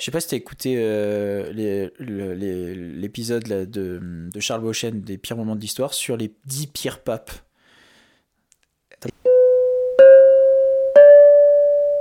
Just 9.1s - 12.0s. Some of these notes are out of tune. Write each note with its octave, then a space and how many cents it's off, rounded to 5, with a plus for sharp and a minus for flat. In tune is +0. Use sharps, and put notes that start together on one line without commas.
B4 +35
C5 +40
D5 -20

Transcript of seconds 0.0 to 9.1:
Je sais pas si t'as écouté euh, les- le- les- l'épisode là, de, de Charles Beauchesne des pires moments de l'histoire sur les 10 pires papes. T'as